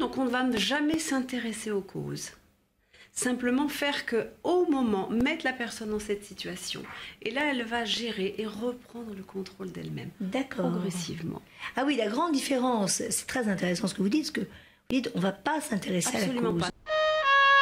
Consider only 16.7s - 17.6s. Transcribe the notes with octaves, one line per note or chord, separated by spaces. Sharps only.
D#5
C#5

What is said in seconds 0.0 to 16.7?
Donc on ne va jamais s'intéresser aux causes. Simplement faire que, au moment, mettre la personne dans cette situation. Et là, elle va gérer et reprendre le contrôle d'elle-même, D'accord. progressivement. Ah oui, la grande différence, c'est très intéressant ce que vous dites, parce que vous dites, on va pas s'intéresser à la Absolument cause. pas.